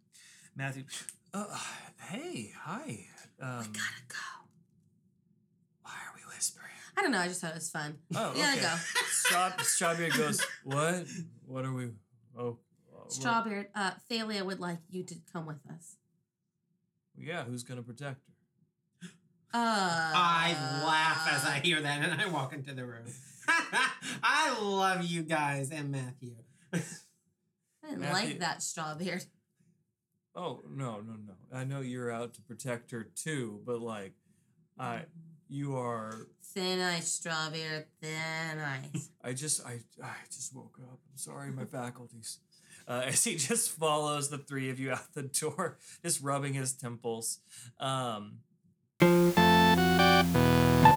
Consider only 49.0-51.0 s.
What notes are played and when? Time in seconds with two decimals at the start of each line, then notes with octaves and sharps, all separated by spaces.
49.02 F3
49.37 F2 A3 A5
49.78 F#4
49.99 F#4 D5 G5
50.35 E2 B2
50.83 D2 A5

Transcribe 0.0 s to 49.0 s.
Matthew Uh, hey, hi. Um, Gotta go. Why are we whispering? I don't know. I just thought it was fun. Oh, Yeah, okay. go. Straw, Strawbeard goes What? What are we? Oh, uh, Strawbeard, uh, Thalia would like you to come with us. yeah. Who's gonna protect her? Uh, I laugh as I hear that and I walk into the room. I love you guys and Matthew. I didn't Matthew- like that Strawbeard. Oh no, no, no. I know you're out to protect her too, but like, I, you are. Thin ice, Strawbeard. Thin ice. I just, I, I just woke up. I'm sorry, my faculties. uh, as he just follows the three of you out the door, just rubbing his temples. Um,